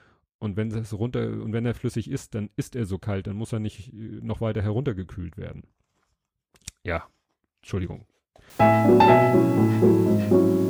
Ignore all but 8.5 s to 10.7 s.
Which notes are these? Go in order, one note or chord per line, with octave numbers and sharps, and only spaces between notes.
A2 E5 G#5
F#3 B3 D4
A5
B2 E5 G#5
F#3 C#4 E4
A2
F#3 A3 E4
G#2
F#3 C#4 E4